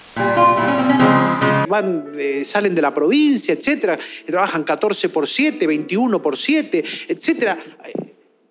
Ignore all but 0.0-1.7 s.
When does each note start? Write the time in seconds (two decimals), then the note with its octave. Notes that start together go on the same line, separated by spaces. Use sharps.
0.16 A#2 G3
0.37 F4
0.57 A#2 E4
0.62 G3
0.68 C#4
0.78 C4
0.89 C#4
0.99 C#3 F3 G#3 C4
1.41 C#3 F3 G#3